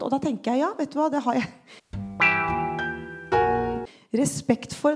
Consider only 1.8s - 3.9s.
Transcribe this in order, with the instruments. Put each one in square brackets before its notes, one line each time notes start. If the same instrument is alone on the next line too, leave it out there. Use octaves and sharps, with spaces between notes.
[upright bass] G2
[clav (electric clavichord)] E3 G4 E5
[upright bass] D#2 F4
[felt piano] G6
[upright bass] A#1 F2 [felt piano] F#4 A#4 G#5